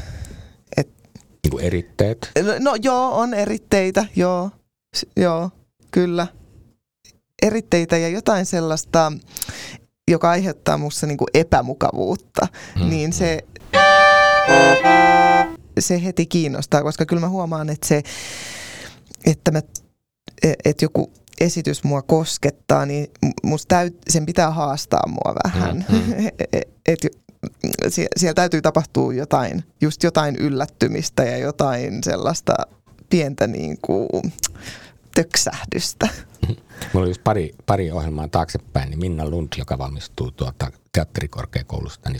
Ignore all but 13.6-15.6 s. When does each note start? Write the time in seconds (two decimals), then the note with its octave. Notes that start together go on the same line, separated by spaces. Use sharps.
13.73 D5 G5
14.48 C#3 E3 C5 G6
14.84 F3 E4 G5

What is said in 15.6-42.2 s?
se heti kiinnostaa, koska kyllä mä huomaan, että se, että, mä, että joku esitys mua koskettaa, niin musta täyt, sen pitää haastaa mua vähän. Mm, mm. siellä täytyy tapahtua jotain, just jotain yllättymistä ja jotain sellaista pientä niin kuin töksähdystä. Mulla oli just pari, pari ohjelmaa taaksepäin, niin Minna Lund, joka valmistuu tuota teatterikorkeakoulusta, niin